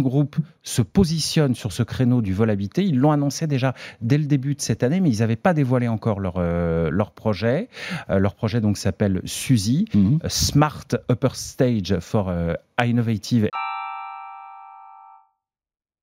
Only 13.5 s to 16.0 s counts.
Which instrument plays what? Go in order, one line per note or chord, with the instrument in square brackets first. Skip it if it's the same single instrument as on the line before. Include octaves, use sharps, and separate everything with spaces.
[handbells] G5 A5 A#5 D6 E6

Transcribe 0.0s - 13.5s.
Group se positionne sur ce créneau du vol habité. Ils l'ont annoncé déjà dès le début de cette année, mais ils n'avaient pas dévoilé encore leur, euh, leur projet. Euh, leur projet donc s'appelle SUSI, mhm. Smart Upper Stage for euh, Innovative